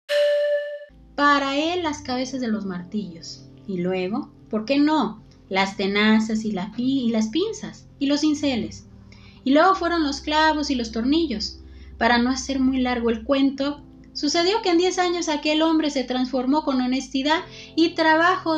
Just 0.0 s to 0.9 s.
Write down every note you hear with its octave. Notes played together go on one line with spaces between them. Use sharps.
D5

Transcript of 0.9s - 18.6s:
para él las cabezas de los martillos. Y luego, ¿por qué no? las tenazas y, las pinzas y los cinceles. Y luego fueron los clavos y los tornillos. Para no hacer muy largo el cuento, sucedió que en diez años aquel hombre se transformó con honestidad y trabajo